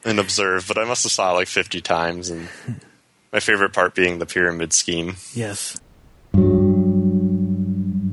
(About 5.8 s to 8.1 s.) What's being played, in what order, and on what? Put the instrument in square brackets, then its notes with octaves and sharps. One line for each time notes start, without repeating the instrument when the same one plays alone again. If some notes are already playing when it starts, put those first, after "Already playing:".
[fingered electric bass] G2 F#3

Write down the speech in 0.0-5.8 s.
and observe, but I must have saw it like 50 times. And my favorite part being the pyramid scheme Yes.